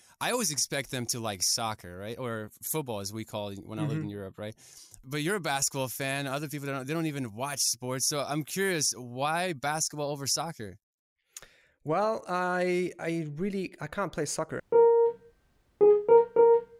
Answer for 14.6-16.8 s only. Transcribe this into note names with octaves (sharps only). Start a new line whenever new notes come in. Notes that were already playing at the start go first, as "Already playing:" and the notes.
A#4
G#4
A#4
A#4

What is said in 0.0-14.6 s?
I always expect them to like soccer, right, or football, as we call it when I mm-hmm. live in Europe, right. But you're a basketball fan. Other people don't they don't even watch sports. So I'm curious, why basketball over soccer? Well, I I really I can't play soccer.